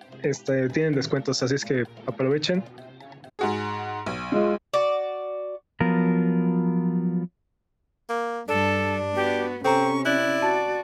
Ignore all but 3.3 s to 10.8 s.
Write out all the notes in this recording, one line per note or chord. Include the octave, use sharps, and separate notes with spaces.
G#2 F#4 G#4
B1
G#3 F4
F#4 D5
F3 F#3 B3 F4 A#4
A#3
G2 G3 D4 A4
B3 F#4 G4
C3 C4 C#4 A4 A#5 C#6
E4 D5 F#6 F#7
F#4 A5 A6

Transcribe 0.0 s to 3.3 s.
este, tienen descuentos, así es que aprovechen.